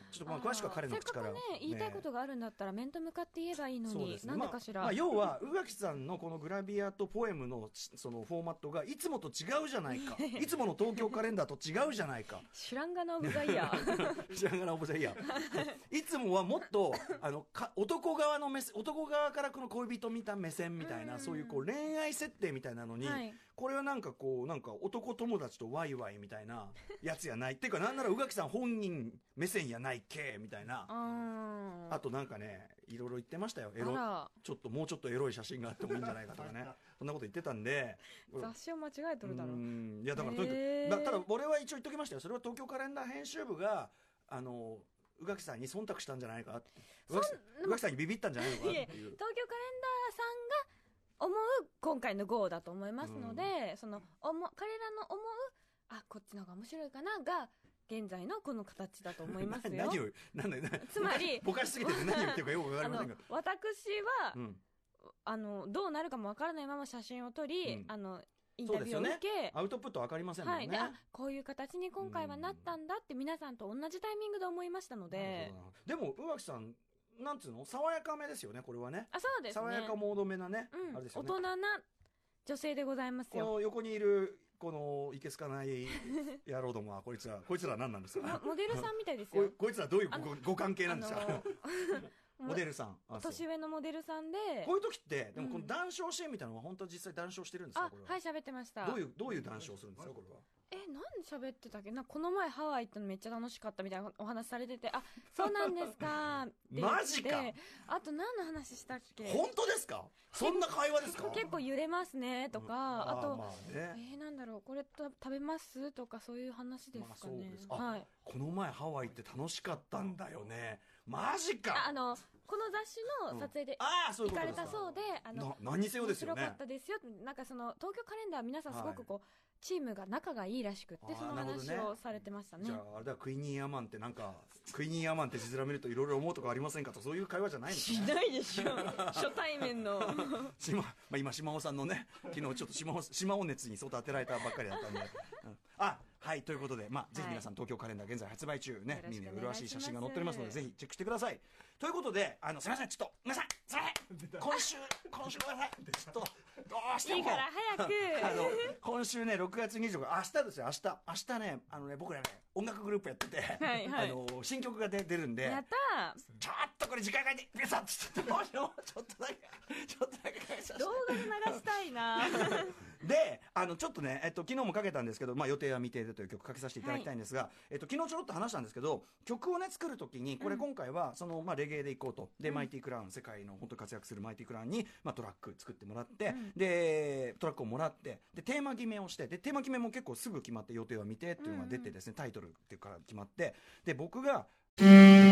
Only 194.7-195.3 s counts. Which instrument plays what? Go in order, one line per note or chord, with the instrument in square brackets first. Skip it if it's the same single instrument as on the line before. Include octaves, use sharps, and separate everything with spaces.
[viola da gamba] G3